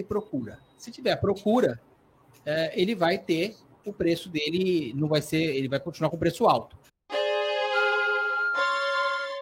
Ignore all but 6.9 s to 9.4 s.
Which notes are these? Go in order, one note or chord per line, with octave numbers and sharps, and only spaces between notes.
G#4 C5 D5
F6
C#5 C6 A6